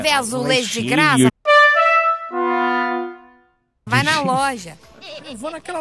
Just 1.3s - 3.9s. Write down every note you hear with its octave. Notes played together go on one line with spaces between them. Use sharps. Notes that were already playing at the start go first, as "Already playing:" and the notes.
D5
E5
B3 F4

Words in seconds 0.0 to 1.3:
ver azulejo de graça?